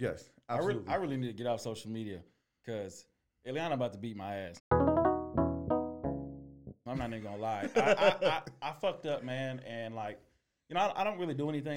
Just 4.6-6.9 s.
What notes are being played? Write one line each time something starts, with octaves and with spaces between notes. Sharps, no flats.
E2 B2 G#4 B4
C#4
D#4
E4
D#4 F#4
E2 B2 C#4 E4
B3 D#4
C#2 C#3 E3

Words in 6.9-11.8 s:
I'm not even gonna lie. I, I, I, I fucked up, man, and like, you know, I, I don't really do anything.